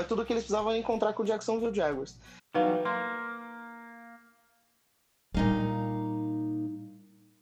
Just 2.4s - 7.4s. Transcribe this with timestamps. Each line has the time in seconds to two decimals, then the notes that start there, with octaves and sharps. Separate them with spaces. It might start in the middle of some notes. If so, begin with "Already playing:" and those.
2.55 E2 F#3 G3 D#4 B4 F5
2.85 A#3 C6
5.34 A#2 G3 D4 D#4 F5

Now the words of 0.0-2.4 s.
É tudo que eles precisavam encontrar com o Jacksonville Jaguars.